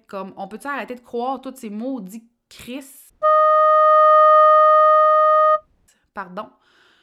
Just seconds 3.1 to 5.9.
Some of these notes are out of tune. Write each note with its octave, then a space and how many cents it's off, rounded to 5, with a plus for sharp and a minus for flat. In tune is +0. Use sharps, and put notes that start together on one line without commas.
D#5 -10